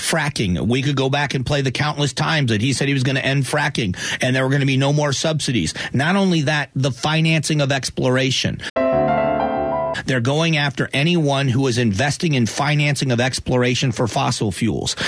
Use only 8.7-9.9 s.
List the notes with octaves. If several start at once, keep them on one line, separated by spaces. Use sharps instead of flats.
C4 E5
D2
A3 F5
E5
D3 F5
C4 G5
D2
A3 B5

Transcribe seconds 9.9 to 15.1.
They're going after anyone who is investing in financing of exploration for fossil fuels.